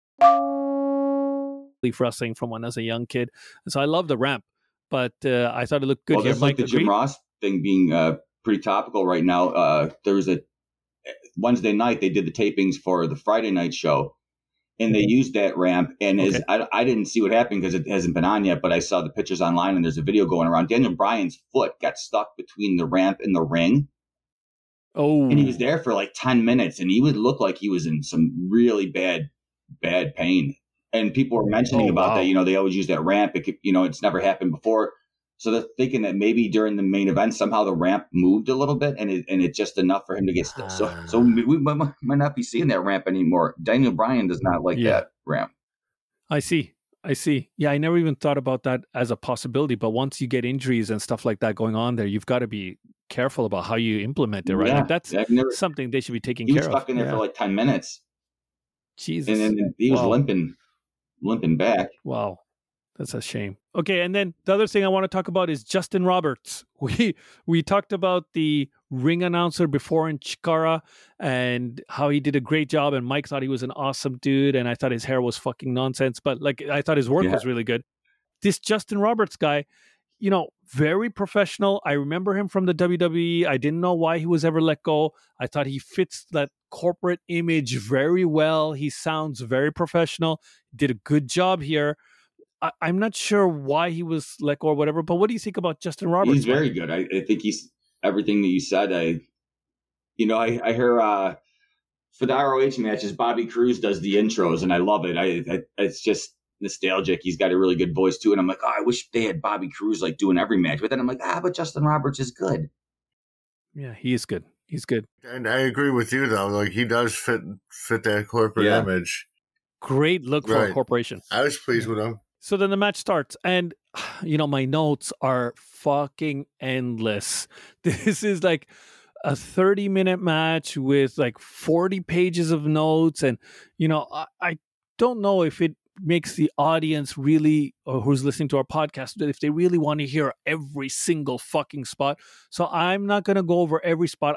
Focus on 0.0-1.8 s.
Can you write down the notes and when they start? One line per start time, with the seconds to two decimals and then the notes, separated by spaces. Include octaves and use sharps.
0.21 C#4 F5 D6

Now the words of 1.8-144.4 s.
Leaf Wrestling from when I was a young kid. And so I love the ramp. But uh, I thought it looked good well, here. that's like Mike, the Jim? Ross thing being uh, pretty topical right now. Uh, there was a Wednesday night they did the tapings for the Friday night show, and they used that ramp. And as I, I didn't see what happened because it hasn't been on yet, but I saw the pictures online, and there's a video going around. Daniel Bryan's foot got stuck between the ramp and the ring, Oh, and he was there for like ten minutes, and he would look like he was in some really bad, bad pain. And people were mentioning Oh, about wow. that. You know, they always use that ramp. It could, you know, it's never happened before. So they're thinking that maybe during the main event somehow the ramp moved a little bit and it, and it's just enough for him to get stuck. So ah. so we might, might not be seeing that ramp anymore. Daniel Bryan does not like Yeah. that ramp. I see. I see. Yeah, I never even thought about that as a possibility. But once you get injuries and stuff like that going on there, you've got to be careful about how you implement it, right? Yeah, Like that's never. something they should be taking care of. He was stuck in there Yeah. for like ten minutes, Jesus. and then he was Wow. limping, limping back. Wow. That's a shame. Okay, and then the other thing I want to talk about is Justin Roberts. We we talked about the ring announcer before in Chikara and how he did a great job and Mike thought he was an awesome dude and I thought his hair was fucking nonsense, but like I thought his work Yeah. was really good. This Justin Roberts guy, you know, very professional. I remember him from the WWE. I didn't know why he was ever let go. I thought he fits that corporate image very well. He sounds very professional. Did a good job here. I, I'm not sure why he was let go or whatever, but what do you think about Justin Roberts? he's very good. I, I think he's everything that you said. I, you know, I, I hear uh, for the ROH matches, Bobby Cruz does the intros, and I love it. I, I it's just nostalgic. He's got a really good voice too, and I'm like, oh, I wish they had Bobby Cruz like doing every match. But then I'm like, ah, but Justin Roberts is good. Yeah, he is good. He's good. And I agree with you though. Like he does fit fit that corporate Yeah. image. Great look for a corporation. I was pleased with him. So then the match starts, and you know my notes are fucking endless. This is like a thirty-minute match with like forty pages of notes, and you know I, I don't know if it makes the audience really, or who's listening to our podcast, if they really want to hear every single fucking spot. So I'm not going to go over every spot.